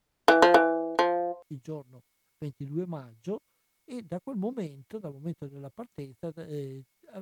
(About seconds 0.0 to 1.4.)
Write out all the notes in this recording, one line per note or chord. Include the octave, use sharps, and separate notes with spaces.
E3
F3
E3
F3